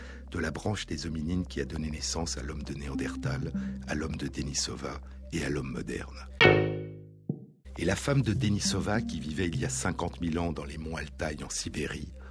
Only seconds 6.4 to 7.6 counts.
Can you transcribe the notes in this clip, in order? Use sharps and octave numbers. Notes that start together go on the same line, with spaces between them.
G#1 F#4 A4 A#4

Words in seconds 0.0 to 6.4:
de la branche des hominines qui a donné naissance à l'homme de Néandertal, à l'homme de Denisova et à l'homme moderne.